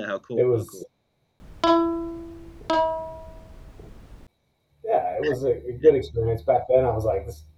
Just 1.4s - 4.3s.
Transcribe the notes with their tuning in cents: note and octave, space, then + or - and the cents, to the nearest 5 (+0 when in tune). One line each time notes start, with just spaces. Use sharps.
E4 +20
E4 -45